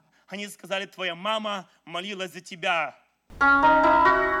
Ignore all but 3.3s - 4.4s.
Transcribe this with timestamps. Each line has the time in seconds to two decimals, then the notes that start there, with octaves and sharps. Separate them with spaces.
3.41 C#4
3.63 D#4
3.83 E4
4.05 F#4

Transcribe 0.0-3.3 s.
они сказали, твоя мама молилась за тебя.